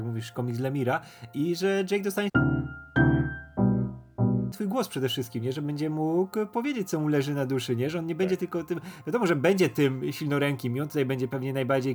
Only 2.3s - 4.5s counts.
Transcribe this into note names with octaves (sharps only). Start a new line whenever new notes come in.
D2 C3 E3 F6
D2 C3 E3 G6
C2 B2 G3
C2 B2 G3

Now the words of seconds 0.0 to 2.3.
mówisz, komiks Lemira i że Jake dostanie